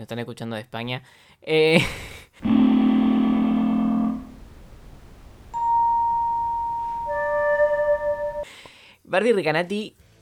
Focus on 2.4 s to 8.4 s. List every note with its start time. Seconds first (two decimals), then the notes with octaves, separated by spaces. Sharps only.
2.45 A3 C4 D4
5.54 A#5
7.07 D5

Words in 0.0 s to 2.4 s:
nos están escuchando de España. Eh,